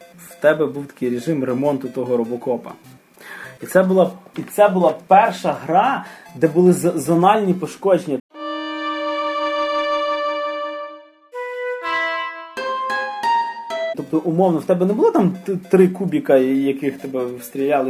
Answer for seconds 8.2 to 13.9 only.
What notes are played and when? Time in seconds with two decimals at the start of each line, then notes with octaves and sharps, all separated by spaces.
8.35 D#4 D5
11.33 B4
11.83 E4 C6
12.57 C5
12.90 G#5
13.23 A#5
13.70 E5